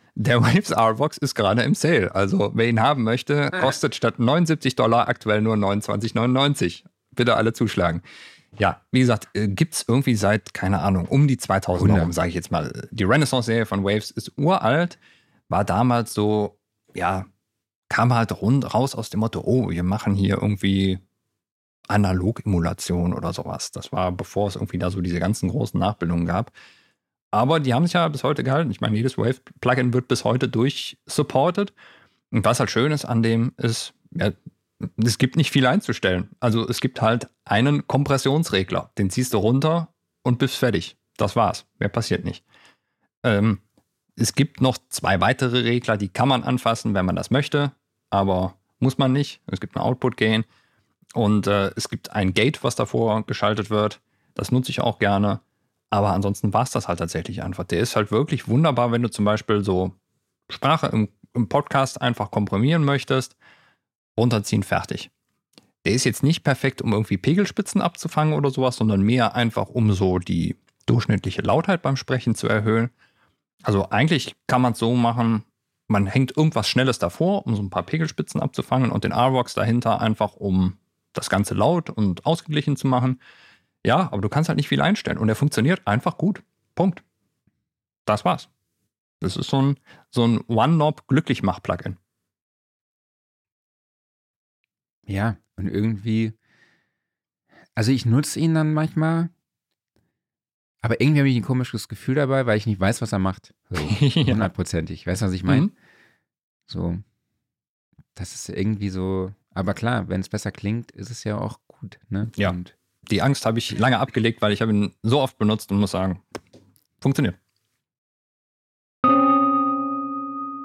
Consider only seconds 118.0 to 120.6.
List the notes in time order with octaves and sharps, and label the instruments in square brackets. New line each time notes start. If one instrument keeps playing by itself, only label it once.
[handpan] C4 C#4 [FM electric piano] D#6